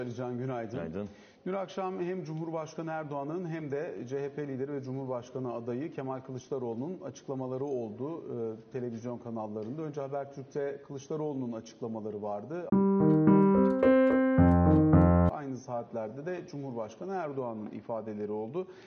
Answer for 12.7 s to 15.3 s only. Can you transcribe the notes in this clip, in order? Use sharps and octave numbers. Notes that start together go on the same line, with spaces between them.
G3
D#3
G3
C4
C4
C4
F2
D#3
F2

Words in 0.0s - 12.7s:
Ali Can günaydın. Günaydın. Dün akşam hem Cumhurbaşkanı Erdoğan'ın hem de CHP lideri ve Cumhurbaşkanı adayı Kemal Kılıçdaroğlu'nun açıklamaları oldu e, televizyon kanallarında. Önce Habertürk'te Kılıçdaroğlu'nun açıklamaları vardı.